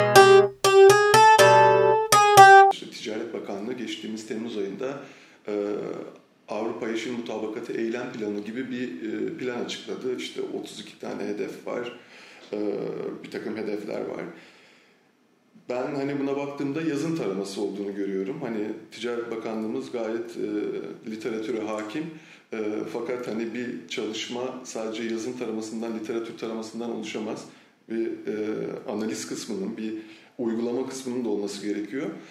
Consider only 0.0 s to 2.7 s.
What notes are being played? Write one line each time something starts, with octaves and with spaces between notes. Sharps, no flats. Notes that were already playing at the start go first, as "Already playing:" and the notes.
Already playing: B2 G#3
G4
G4
G#4
A4
B2 G3 A4
G#4
G4